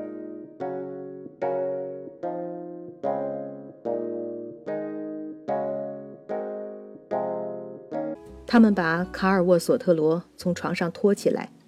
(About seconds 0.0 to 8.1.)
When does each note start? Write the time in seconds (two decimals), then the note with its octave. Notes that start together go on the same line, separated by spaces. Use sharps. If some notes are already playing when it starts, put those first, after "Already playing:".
Already playing: A#2 G#3 D#4 A#4
0.60 C#3 F#3 C#4 F#4
1.42 C#3 F#3 C#4 F#4 A#4
2.23 F3 C4 D#4
3.04 C#3 G#3 C4 F4
3.85 A#2 G#3 D#4
4.66 D#3 G#3 D#4
5.48 C#3 G#3 C#4 F#4
6.29 G#3 C4 F#4 A#4
7.11 C3 F3 G#3
7.92 D#3 A#3 C#4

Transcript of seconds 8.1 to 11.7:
他们把卡尔沃索特罗从床上拖起来，